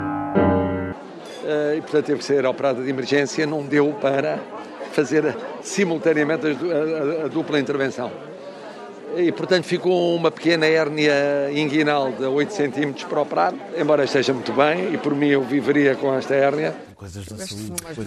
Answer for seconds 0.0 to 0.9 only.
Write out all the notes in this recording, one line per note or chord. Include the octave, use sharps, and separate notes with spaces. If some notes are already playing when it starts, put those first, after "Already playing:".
Already playing: G#1 G2
F#2 D#3 G3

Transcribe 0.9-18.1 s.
eh, e portanto teve que ser operada de emergência, não deu para fazer simultaneamente a dupla intervenção. E, portanto, ficou uma pequena hérnia inguinal de 8 cm para operar, embora esteja muito bem, e por mim eu viveria com esta hérnia. Coisas da saúde.